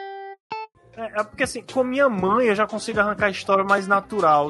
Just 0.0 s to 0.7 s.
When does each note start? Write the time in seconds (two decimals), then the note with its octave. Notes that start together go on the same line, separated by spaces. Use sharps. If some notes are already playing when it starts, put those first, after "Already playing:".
Already playing: G4
0.52 A4